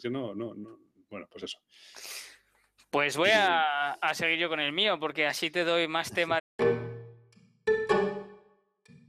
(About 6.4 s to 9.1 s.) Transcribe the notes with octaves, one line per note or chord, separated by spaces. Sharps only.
A1 D#2 A#2
A4
G3 D4 F#4 G#4 C#5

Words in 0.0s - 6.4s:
Es que no, no, no. Bueno, pues eso. Pues voy a, a, seguir yo con el mío, porque así te doy más tema